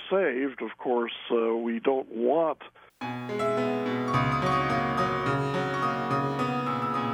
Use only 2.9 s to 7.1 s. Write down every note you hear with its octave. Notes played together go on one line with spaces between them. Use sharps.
B2 G#5
G#3
E5
B3
B2
C#6
C#2 D#6
D#6
F#3 C#6
D#6
A#3 D#6
F#3 D#6
C#3
F#3
C#6
A#3 D#6
C#3 D#6
B3 D#6
A#2 E6
E6
A#2 D#6